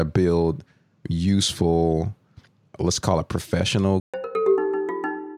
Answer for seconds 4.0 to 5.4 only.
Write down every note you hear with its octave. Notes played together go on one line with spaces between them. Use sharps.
C5
A#4
A4
G4
D#4
D#4
F4
D#4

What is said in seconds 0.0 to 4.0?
build useful let's call it professional